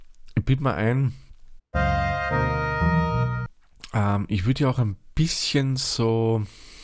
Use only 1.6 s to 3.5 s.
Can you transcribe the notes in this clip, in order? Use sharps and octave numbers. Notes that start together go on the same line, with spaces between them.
C#2 F#2 C5 D#5 F5
D2 B2 A#4 D#5
D#2 E3 F#3
D#1 B1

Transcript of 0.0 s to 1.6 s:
ich bitte mal ein,